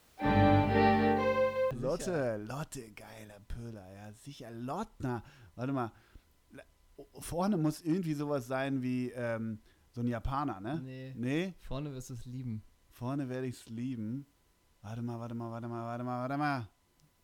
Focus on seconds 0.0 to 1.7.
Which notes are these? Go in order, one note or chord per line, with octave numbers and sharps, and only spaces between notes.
G1 G#2 D3 D4 G5
A3 D4 G4 A#4
C5